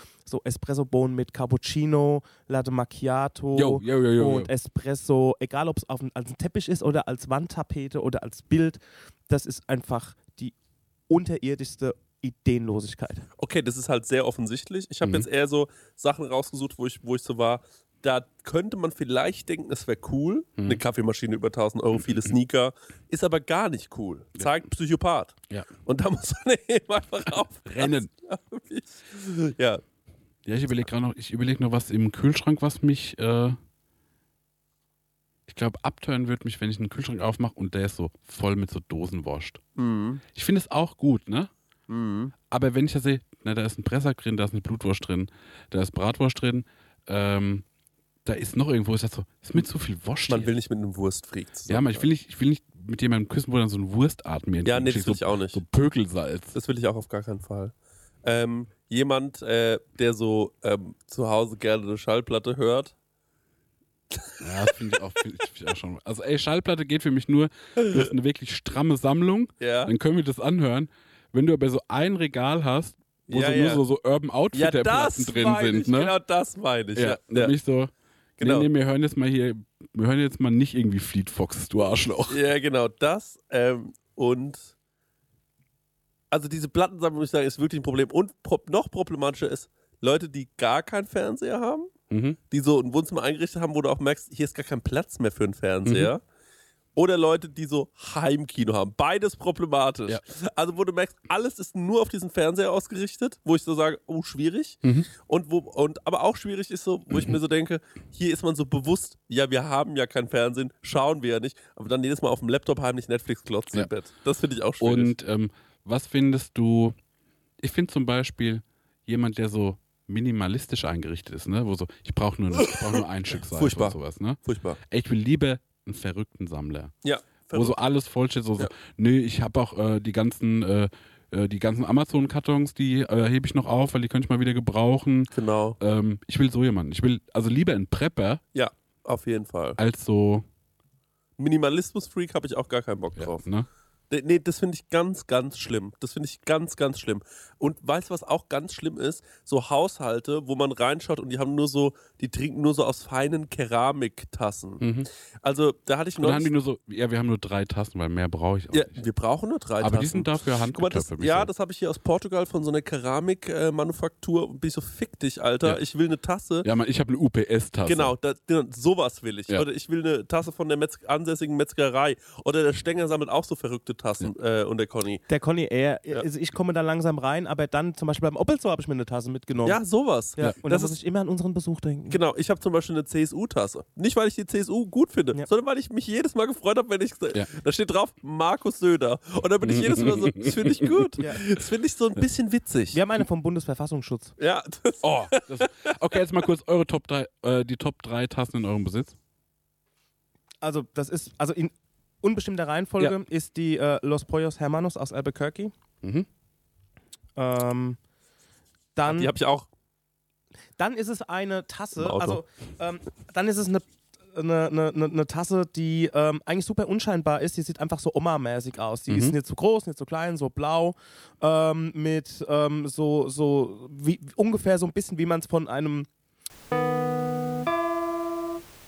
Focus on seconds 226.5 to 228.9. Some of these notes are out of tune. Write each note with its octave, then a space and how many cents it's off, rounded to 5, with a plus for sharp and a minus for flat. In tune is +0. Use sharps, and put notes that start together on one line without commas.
D#3 -10 B3 +0
E4 +45 E5 +0 D6 +5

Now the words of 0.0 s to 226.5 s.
so Espresso-Bohnen mit Cappuccino, Latte Macchiato jo, jo, jo, und. Espresso, egal ob es als ein Teppich ist oder als Wandtapete oder als Bild, das ist einfach die unterirdischste Ideenlosigkeit. okay, das ist halt sehr offensichtlich. Ich habe Mhm. jetzt eher so Sachen rausgesucht, wo ich, wo ich so war, da könnte man vielleicht denken, es wäre cool. Mhm. Eine Kaffeemaschine über 1000 Euro, viele Sneaker. Ist aber gar nicht cool. Zeigt Psychopath. Ja. Und da muss man eben einfach aufpassen. Rennen. glaub ich. Ja, Ja, ich überlege gerade noch, ich überlege noch was im Kühlschrank, was mich, äh, ich glaube, abtören wird mich, wenn ich einen Kühlschrank aufmache und der ist so voll mit so Dosenwurst. Ich finde es auch gut, ne? Aber wenn ich da sehe, na, da ist ein Pressack drin, da ist eine Blutwurst drin, da ist Bratwurst drin, ähm, da ist noch irgendwo, ist das so, ist mit zu viel Wurst man hier. will nicht mit einem Wurstfreak zusammen. Ja, aber ich will nicht, ich will nicht mit jemandem küssen, wo dann so ein Wurstart mir Ja, nee, das will ich auch nicht. So Pökelsalz. Das will ich auch auf gar keinen Fall. Ähm, jemand, äh, der so ähm, zu Hause gerne eine Schallplatte hört. Ja, das finde ich, auch- find ich, find ich auch schon. Also, ey, Schallplatte geht für mich nur, du hast eine wirklich stramme Sammlung, Ja. dann können wir das anhören. Wenn du aber so ein Regal hast, wo Ja, so ja. nur so, so Urban Outfitter-Platten drin sind, ich, ne? genau das meine ich. ja, Ja, ich so, Genau. nee, nee, wir hören jetzt mal hier, wir hören jetzt mal nicht irgendwie Fleet Fox, du Arschloch. ja genau das. Ähm, und also diese Plattensammlung, muss ich sagen, ist wirklich ein Problem. Und pro noch problematischer ist Leute, die gar keinen Fernseher haben, Mhm. die so ein Wohnzimmer eingerichtet haben, wo du auch merkst, hier ist gar kein Platz mehr für einen Fernseher. Oder Leute, die so Heimkino haben. Beides problematisch. Ja. Also, wo du merkst, alles ist nur auf diesen Fernseher ausgerichtet, wo ich so sage, oh, schwierig. Und wo, und aber auch schwierig ist so, wo ich mir so denke, hier ist man so bewusst, ja, wir haben ja kein Fernsehen, schauen wir ja nicht, aber dann jedes Mal auf dem Laptop heimlich Netflix klotzen Ja. im Bett. Das finde ich auch schwierig. Und ähm, was findest du, ich finde zum Beispiel jemand, der so minimalistisch eingerichtet ist, ne? wo so, ich brauche nur, ich brauch nur ein Stück Seife Furchtbar. sowas. Ne? Furchtbar. Ich will lieber einen verrückten Sammler, Ja. wo so alles vollsteht, so, so Ja. nee, ich habe auch äh, die ganzen, äh, äh, die ganzen Amazon-Kartons, die äh, hebe ich noch auf, weil die könnte ich mal wieder gebrauchen. Genau. Ähm, ich will so jemanden. Ich will also lieber einen Prepper Ja, auf jeden Fall. als so, Minimalismus-Freak habe ich auch gar keinen Bock ja, drauf. ne? Nee, das finde ich ganz, ganz schlimm. Das finde ich ganz, ganz schlimm. Und weißt du, was auch ganz schlimm ist? So Haushalte, wo man reinschaut und die haben nur so, die trinken nur so aus feinen Keramiktassen. Also, da hatte ich Und dann haben die nur so, ja, wir haben nur drei Tassen, weil mehr brauche ich auch ja, nicht. wir brauchen nur drei Aber Tassen. die sind dafür mal, das, handgetöpft. ja, das habe ich hier aus Portugal von so einer Keramikmanufaktur. und bin ich so, fick dich, Alter. Ja. Ich will eine Tasse. ja, man, ich habe eine UPS-Tasse. Genau, da, da, sowas will ich. Ja. Oder ich will eine Tasse von der Metz ansässigen Metzgerei. Oder der Stenger sammelt auch so verrückte Tassen äh, und der Conny. Der Conny eher, Ja. also ich komme da langsam rein, aber dann zum Beispiel beim Opel Store habe ich mir eine Tasse mitgenommen. Ja, sowas. Ja, und das da muss ist, ich immer an unseren Besuch denken. genau, ich habe zum Beispiel eine CSU-Tasse. Nicht, weil ich die CSU gut finde, Ja. sondern weil ich mich jedes Mal gefreut habe, wenn ich. Ja. Da steht drauf Markus Söder. Und da bin ich jedes Mal so, das finde ich gut. Ja. Das finde ich so ein bisschen witzig. Wir haben eine vom Bundesverfassungsschutz. Ja, das, Oh, das, okay, jetzt mal kurz eure Top 3, äh, die Top 3 Tassen in eurem Besitz. Also das ist, also in unbestimmter Reihenfolge Ja. ist die äh, Los Pollos Hermanos aus Albuquerque. Mhm. Ähm, dann, die habe ich auch. dann ist es eine Tasse, also ähm, dann ist es eine, eine, eine, eine- Tasse, die ähm, eigentlich super unscheinbar ist. Die sieht einfach so Oma-mäßig aus. Die ist nicht zu groß, nicht zu klein, so blau, ähm, mit ähm, so, so wie, ungefähr so ein bisschen, wie man es von einem